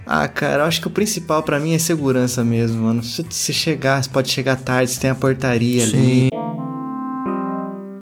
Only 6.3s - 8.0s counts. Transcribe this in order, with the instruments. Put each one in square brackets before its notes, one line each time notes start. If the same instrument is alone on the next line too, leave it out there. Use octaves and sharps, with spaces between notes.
[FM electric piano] D3 E3 A3 [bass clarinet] A#3
[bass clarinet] C4
[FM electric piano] F3 D#5 [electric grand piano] G3